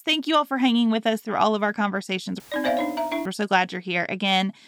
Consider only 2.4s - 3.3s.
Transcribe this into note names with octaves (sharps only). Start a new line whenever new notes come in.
C4 D#4 D5
B3 C5 D5 E5 F5
D4 D#4 C#5
E5 A#5
D4 E4 E5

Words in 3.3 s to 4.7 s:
We're so glad you're here. Again,